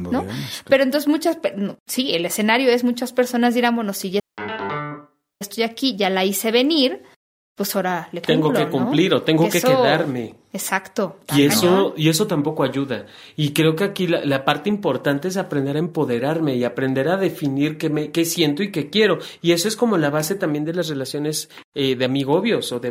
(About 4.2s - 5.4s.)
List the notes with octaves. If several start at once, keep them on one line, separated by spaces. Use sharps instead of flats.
G#2
A3
G2
D3